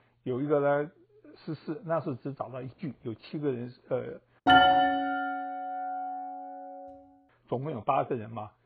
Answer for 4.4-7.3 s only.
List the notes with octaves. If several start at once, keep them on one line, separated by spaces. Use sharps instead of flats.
C#4 F#5 F6 A6 F#7